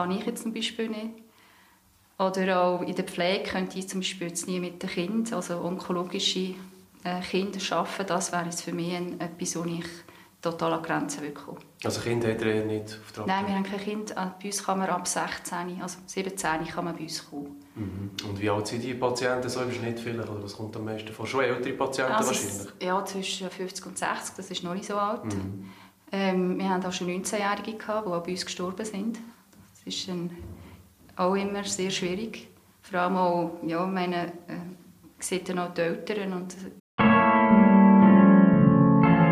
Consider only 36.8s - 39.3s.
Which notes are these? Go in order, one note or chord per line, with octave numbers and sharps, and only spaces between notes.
A3 A#3 E4 A4 C#5
G3
F3 A3 C#4
C#3
D3
C#3
E3 F3 C#4 F4 A4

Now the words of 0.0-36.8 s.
kann ich jetzt zum Beispiel nicht. Oder auch in der Pflege könnte ich zum Beispiel jetzt nie mit den Kindern, also onkologische äh, Kinder arbeiten. Das wäre jetzt für mich ein, etwas, wo ich total an Grenzen gekommen. Also Kinder hat ihr nicht auf der Nein, wir haben kein Kind. Bei uns kann man ab 16, also 17 kann man bei uns kommen. Mhm. Und wie alt sind die Patienten so im Schnitt vielleicht? Oder was kommt am meisten vor? Schon ältere Patienten also wahrscheinlich? Ja, zwischen 50 und 60, das ist noch nicht so alt. Mhm. Ähm, wir haben auch schon 19-Jährige gehabt, die auch bei uns gestorben sind. Das ist ein, auch immer sehr schwierig. Vor allem auch, ja, meine, äh, sieht dann auch die Eltern und